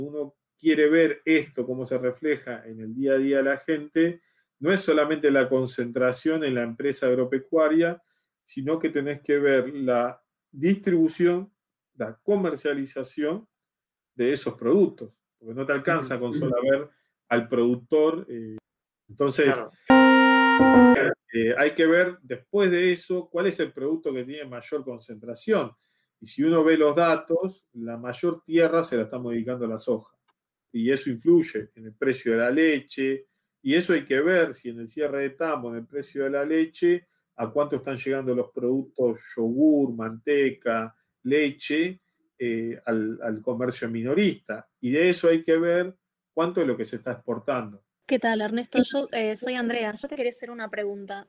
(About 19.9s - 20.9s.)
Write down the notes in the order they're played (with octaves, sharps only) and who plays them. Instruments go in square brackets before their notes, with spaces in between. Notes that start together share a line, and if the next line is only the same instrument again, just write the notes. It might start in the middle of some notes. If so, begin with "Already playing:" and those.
Already playing: [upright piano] C4 [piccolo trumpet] A#4
[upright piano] C4 [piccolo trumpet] A#4
[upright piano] B3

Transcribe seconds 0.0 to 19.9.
uno quiere ver esto, cómo se refleja en el día a día de la gente, no es solamente la concentración en la empresa agropecuaria, sino que tenés que ver la distribución, la comercialización de esos productos, porque no te alcanza con solo ver al productor. Eh, entonces,